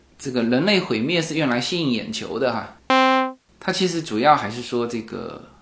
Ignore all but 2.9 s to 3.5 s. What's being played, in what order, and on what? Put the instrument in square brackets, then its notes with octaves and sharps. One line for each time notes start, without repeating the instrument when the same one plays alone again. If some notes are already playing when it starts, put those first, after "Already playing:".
Already playing: [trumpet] C4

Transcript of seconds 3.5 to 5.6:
它其实主要还是说这个